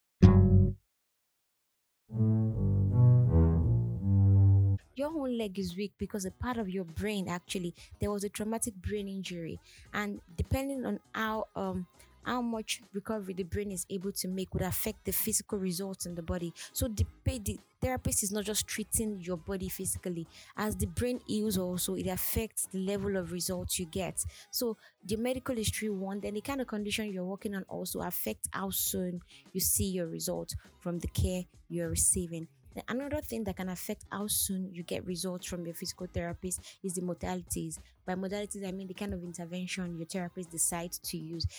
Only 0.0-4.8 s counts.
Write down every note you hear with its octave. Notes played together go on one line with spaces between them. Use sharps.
F#1 C2 G2 F#3
A2
G1
B2
E2
A#1
G2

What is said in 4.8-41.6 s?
Your own leg is weak because a part of your brain actually there was a traumatic brain injury, and depending on how um how much recovery the brain is able to make would affect the physical results in the body. So the, the therapist is not just treating your body physically. As the brain heals, also it affects the level of results you get. So the medical history one, then the kind of condition you're working on also affects how soon you see your results from the care you're receiving. Another thing that can affect how soon you get results from your physical therapist is the modalities. By modalities, I mean the kind of intervention your therapist decides to use.